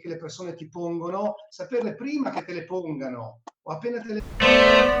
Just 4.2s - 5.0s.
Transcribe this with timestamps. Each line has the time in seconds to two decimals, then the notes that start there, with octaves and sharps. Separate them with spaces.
4.42 A3 B3 C5 D5